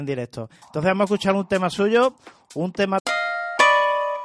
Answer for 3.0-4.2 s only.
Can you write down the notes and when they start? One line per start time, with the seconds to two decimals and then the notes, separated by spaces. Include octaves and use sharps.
3.07 D#5 F5
3.59 D5 D#5 B5 C#6